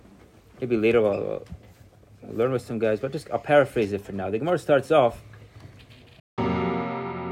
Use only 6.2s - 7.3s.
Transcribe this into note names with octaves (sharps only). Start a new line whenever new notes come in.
F2 C3 F#3 A#3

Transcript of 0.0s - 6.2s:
Maybe later I'll, I'll, learn with some guys, but just I'll paraphrase it for now. The Gemara starts off,